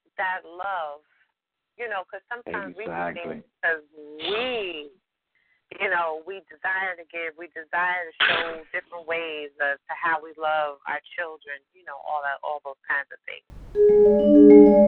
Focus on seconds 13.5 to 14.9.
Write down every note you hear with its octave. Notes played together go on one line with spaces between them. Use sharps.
G#4
G#3
D5
D4
G#4
G#3
D5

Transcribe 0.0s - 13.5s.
that love, you know, because sometimes we do Exactly. things because we, you know, we desire to give, we desire to show different ways as to how we love our children, you know, all that, all those kinds of things.